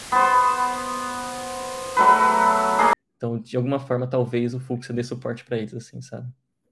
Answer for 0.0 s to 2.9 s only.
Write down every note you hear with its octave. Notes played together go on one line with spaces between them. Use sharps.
B3 C5
F#3 A3 B4
A3 A#3 G#4